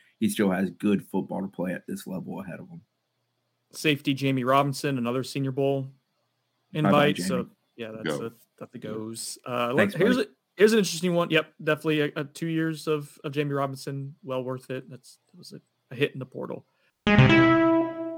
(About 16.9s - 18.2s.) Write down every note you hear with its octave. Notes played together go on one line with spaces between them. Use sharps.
G#3
C3
E4